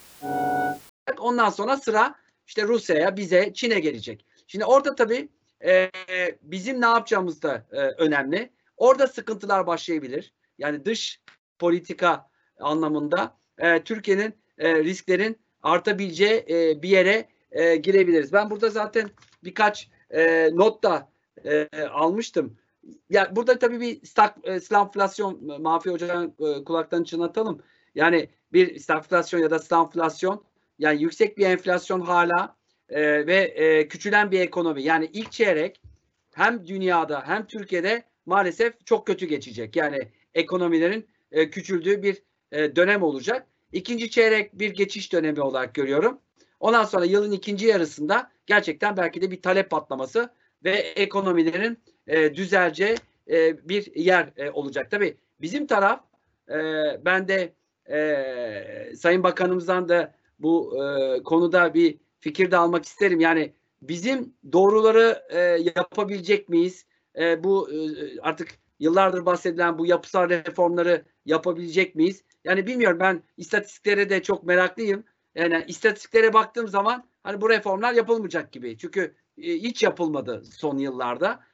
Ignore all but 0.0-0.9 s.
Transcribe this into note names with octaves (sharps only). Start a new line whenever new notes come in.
G1 C#3 D4 A#4 F#5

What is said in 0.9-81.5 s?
Ondan sonra sıra işte Rusya'ya, bize, Çin'e gelecek. Şimdi orada tabii e, bizim ne yapacağımız da e, önemli. Orada sıkıntılar başlayabilir. Yani dış politika anlamında e, Türkiye'nin e, risklerin artabileceği e, bir yere e, girebiliriz. Ben burada zaten birkaç e, not da e, almıştım. Ya burada tabii bir stak, e, stagflasyon Mafi Hoca'nın e, kulaktan çınlatalım. Yani bir stagflasyon ya da stagflasyon yani yüksek bir enflasyon hala e, ve e, küçülen bir ekonomi. Yani ilk çeyrek hem dünyada hem Türkiye'de maalesef çok kötü geçecek. Yani ekonomilerin e, küçüldüğü bir e, dönem olacak. İkinci çeyrek bir geçiş dönemi olarak görüyorum. Ondan sonra yılın ikinci yarısında gerçekten belki de bir talep patlaması ve ekonomilerin e, düzelce e, bir yer e, olacak. Tabii bizim taraf e, ben de e, Sayın Bakanımızdan da bu e, konuda bir fikir de almak isterim. Yani bizim doğruları e, yapabilecek miyiz? E, bu e, artık yıllardır bahsedilen bu yapısal reformları yapabilecek miyiz? Yani bilmiyorum ben istatistiklere de çok meraklıyım. Yani istatistiklere baktığım zaman hani bu reformlar yapılmayacak gibi. Çünkü e, hiç yapılmadı son yıllarda.